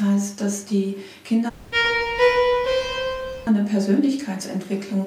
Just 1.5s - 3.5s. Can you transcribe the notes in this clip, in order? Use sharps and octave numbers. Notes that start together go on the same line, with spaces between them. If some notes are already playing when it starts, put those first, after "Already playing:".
A#4
B4
C5